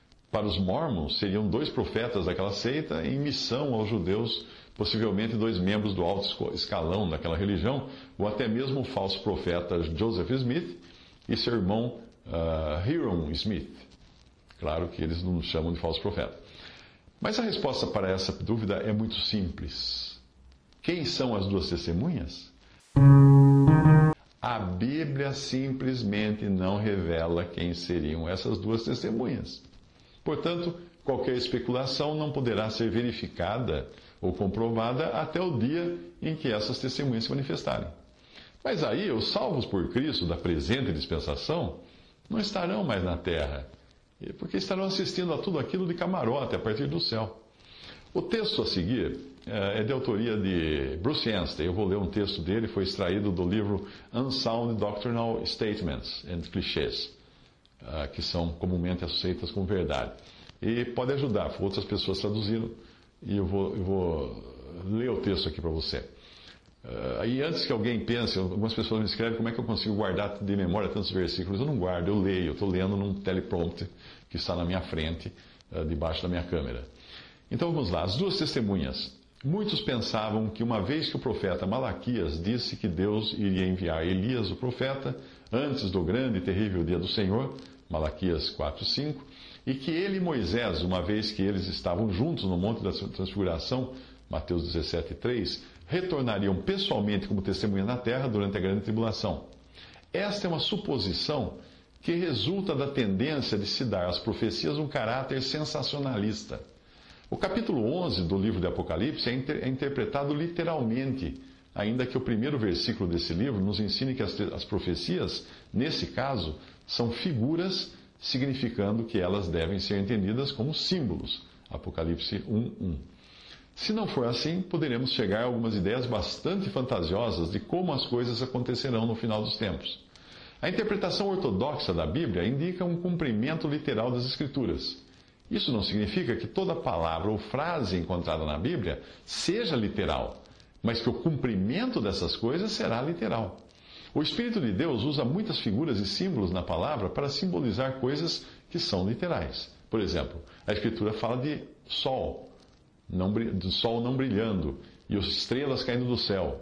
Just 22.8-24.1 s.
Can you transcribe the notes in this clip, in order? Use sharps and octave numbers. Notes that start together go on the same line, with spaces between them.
C#3
D#3
D#3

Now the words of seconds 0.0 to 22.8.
Para os mormons seriam dois profetas daquela seita em missão aos judeus, possivelmente dois membros do alto escalão daquela religião, ou até mesmo o falso profeta Joseph Smith e seu irmão uh, Hiram Smith. Claro que eles não chamam de falso profeta. Mas a resposta para essa dúvida é muito simples. Quem são as duas testemunhas?